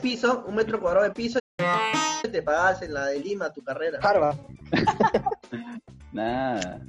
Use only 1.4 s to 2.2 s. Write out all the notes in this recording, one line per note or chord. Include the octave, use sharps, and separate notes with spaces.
F3
A3
D#4